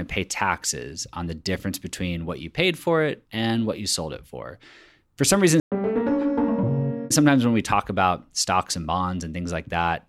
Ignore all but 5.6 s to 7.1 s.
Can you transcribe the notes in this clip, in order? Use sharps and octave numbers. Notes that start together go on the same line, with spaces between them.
G3
A3
A#3
C#4 D4
D4
A#3 D4
A3
G3
A#2
C#3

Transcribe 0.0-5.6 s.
to pay taxes on the difference between what you paid for it and what you sold it for for some reason,